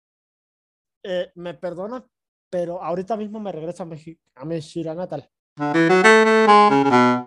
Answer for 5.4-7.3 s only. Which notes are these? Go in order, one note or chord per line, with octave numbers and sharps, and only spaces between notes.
D3
E3
F#3
A3
A3
G#3
C#3
C#3
B2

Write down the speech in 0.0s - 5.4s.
Eh, me perdonas, pero ahorita mismo me regreso a, México, a mi ciudad natal.